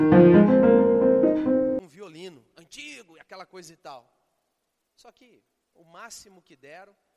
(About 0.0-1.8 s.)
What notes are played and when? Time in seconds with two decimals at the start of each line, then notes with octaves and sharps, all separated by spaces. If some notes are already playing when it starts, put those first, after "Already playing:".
Already playing: D#3
0.12 F3
0.34 G#3
0.48 C4
0.63 A#3
0.79 A#3
1.01 C4
1.23 D#4
1.46 C4